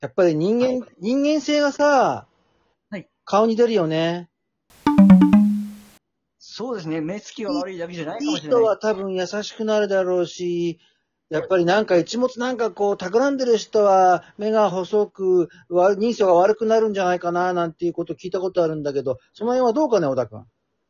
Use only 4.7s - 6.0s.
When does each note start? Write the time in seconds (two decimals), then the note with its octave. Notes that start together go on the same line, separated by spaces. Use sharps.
4.87 D4
4.98 G3
5.10 F#3
5.21 D4
5.33 G#3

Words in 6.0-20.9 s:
そうですね、目つきが悪いだけじゃないかいいもしれない。人は多分優しくなるだろうし、やっぱりなんか一物なんかこう、企んでる人は目が細く、わ人相が悪くなるんじゃないかな、なんていうこと聞いたことあるんだけど、その辺はどうかね、小田君。